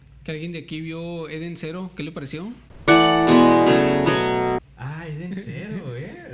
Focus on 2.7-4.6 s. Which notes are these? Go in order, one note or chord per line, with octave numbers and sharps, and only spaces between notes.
E3 A3 D5 F#5
B2 G#3 B3
C#3 F#3 A3
B2 F#3 B3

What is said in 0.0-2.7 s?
Que alguien de aquí vio Eden Zero, ¿qué le pareció?